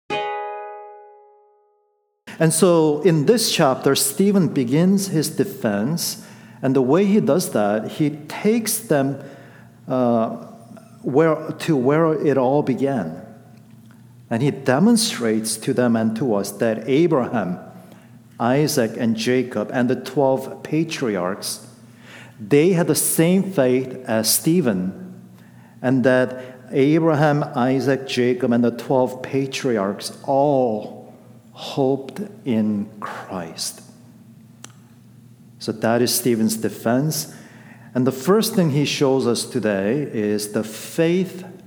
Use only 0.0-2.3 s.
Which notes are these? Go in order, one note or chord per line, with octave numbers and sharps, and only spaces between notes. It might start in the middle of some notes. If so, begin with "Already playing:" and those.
G#4 B4 C#5 D#5